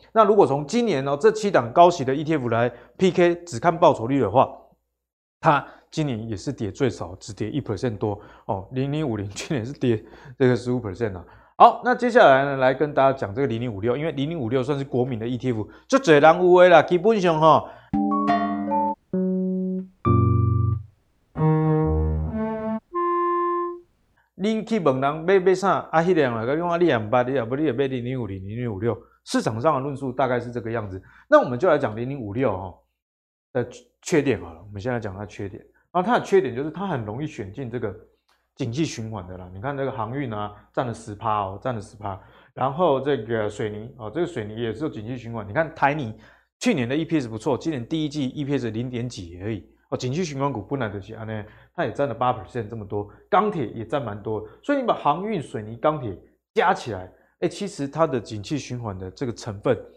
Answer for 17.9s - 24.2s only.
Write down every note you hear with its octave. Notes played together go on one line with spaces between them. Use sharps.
G#3 D4 G5
C#6
G2 D#5 F5
C#5 A5
F#3
F#2 A#2 D6
D#3
D#2
A3
F4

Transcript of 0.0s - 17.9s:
那如果从今年呢，这七档高息的 ETF 来 PK，只看报酬率的话，它。今年也是跌最少，只跌一 percent 多哦。零零五零去年是跌 这个十五 percent 啊。好，那接下来呢，来跟大家讲这个零零五六，因为零零五六算是国民的 ETF，就最人有的啦。基本上哈、哦，